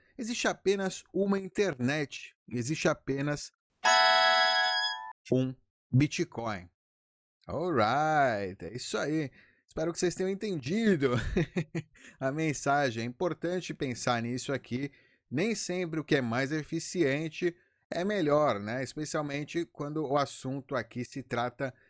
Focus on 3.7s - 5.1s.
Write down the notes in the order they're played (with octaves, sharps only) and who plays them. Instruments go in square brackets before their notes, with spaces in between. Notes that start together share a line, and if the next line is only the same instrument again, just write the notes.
[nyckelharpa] E5 [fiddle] F#5 [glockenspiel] A5 B5 A6 [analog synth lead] G#6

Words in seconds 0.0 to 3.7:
existe apenas uma internet, existe apenas